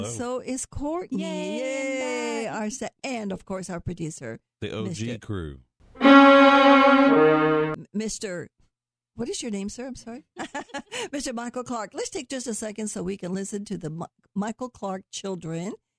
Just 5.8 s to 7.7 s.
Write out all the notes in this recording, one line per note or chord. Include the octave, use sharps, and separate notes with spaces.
C4 C#4
D#3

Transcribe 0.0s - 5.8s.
and so is Courtney. Yay, Yay! Our se- and of course our producer, The OG Mr. crew.